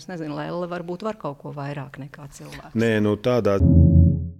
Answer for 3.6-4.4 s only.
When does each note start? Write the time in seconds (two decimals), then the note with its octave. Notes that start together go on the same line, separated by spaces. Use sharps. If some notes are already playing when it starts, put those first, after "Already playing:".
Already playing: F1 E2 C#3 C4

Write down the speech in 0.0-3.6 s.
es nezinu, Lēle varbūt var kaut ko vairāk nekā cilvēks. Nē, nu, tādā